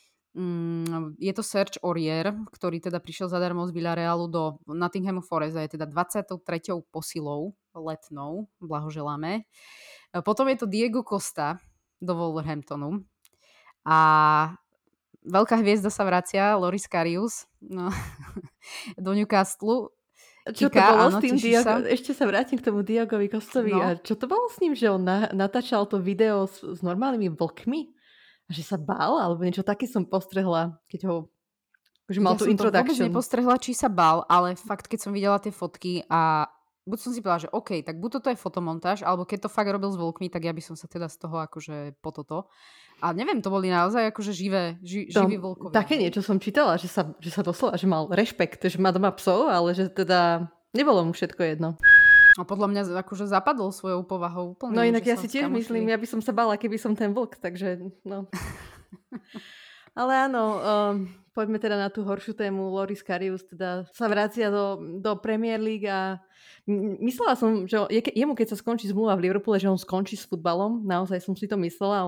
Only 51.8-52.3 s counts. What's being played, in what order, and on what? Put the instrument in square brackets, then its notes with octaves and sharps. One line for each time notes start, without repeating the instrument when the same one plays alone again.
[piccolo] G#6